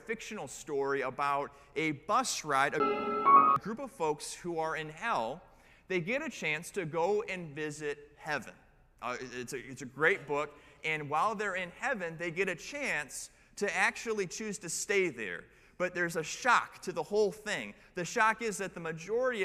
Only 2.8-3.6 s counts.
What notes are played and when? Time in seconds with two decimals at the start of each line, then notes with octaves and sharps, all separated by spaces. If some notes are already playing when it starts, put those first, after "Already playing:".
Already playing: G#4 E6
3.25 C#6
3.36 D#6